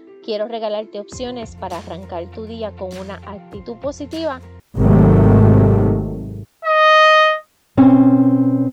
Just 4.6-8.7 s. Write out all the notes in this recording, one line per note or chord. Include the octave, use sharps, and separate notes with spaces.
G#1 G#2 C3 D#3 F#3 A3
D#5
B2 C4 C#4 C#5